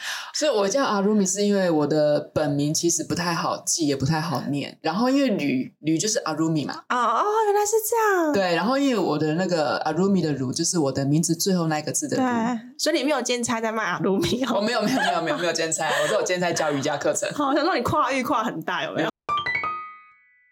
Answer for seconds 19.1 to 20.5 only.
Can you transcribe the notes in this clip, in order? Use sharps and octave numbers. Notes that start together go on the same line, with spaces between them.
D6
G7
B6
C#7
D#6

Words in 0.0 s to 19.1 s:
所以我叫阿鲁米是因为我的本名其实不太好记，也不太好念。然后因为吕吕就是阿鲁米嘛。哦哦。原来是这样，对。然后因为我的那个阿鲁米的鲁，就是我的名字最后那个字的鲁，所以你没有兼差在卖 Arumi 哦？没有没有没有没有没有兼差，我都有兼差教瑜伽课程。好，想说你跨域跨很大，有没有？